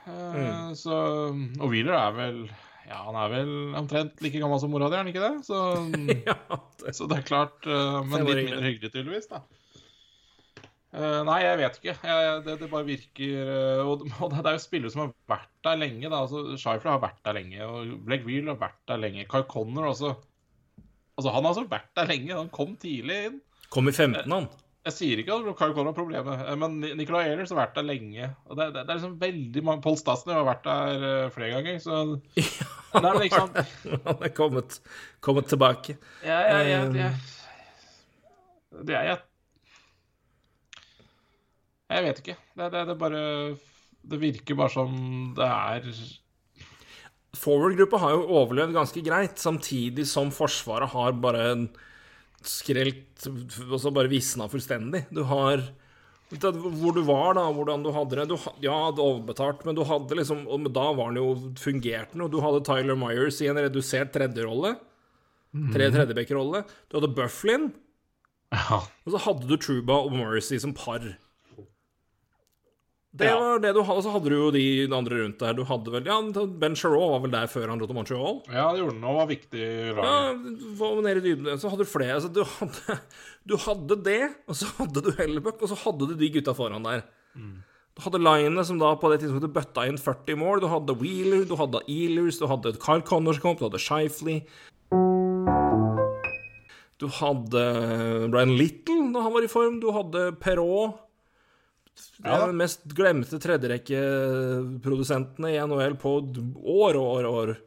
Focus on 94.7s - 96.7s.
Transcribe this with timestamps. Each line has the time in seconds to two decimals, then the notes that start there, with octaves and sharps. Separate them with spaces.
94.92 F#3
95.47 D2
95.71 A2
95.97 C5
96.24 D#7